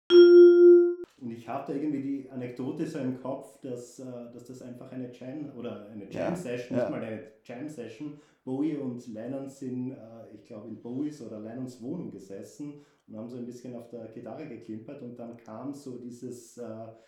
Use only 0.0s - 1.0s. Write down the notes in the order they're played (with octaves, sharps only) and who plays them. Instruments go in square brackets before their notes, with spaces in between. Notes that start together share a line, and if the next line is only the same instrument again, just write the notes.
[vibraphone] F4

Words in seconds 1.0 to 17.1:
Und ich habe da irgendwie die Anekdote so im Kopf, dass, äh, dass das einfach eine Jam oder eine Jam Session, ja. nicht mal eine Jam Session. Bowie und Lennon sind, äh, ich glaube, in Bowies oder Lennons Wohnung gesessen und haben so ein bisschen auf der Gitarre geklimpert und dann kam so dieses, äh,